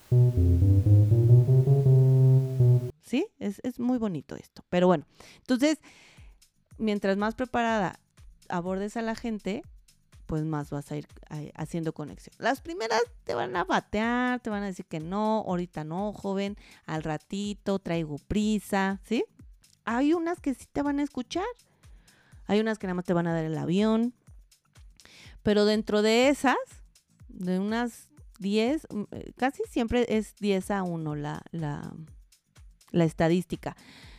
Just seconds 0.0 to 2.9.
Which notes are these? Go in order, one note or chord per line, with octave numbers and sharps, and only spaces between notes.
B2
F2
G2
G#2
A#2
B2
C3
C#3
C3
B2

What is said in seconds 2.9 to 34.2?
¿Sí? Es, muy bonito esto. Pero bueno, entonces, mientras más preparada abordes a la gente, pues más vas a ir eh, haciendo conexión. Las primeras te van a batear, te van a decir que no, ahorita no, joven, al ratito, traigo prisa, ¿sí? Hay unas que sí te van a escuchar, hay unas que nada más te van a dar el avión, pero dentro de esas, de unas 10, mm, eh, casi siempre es 10 a 1 la, la, la estadística.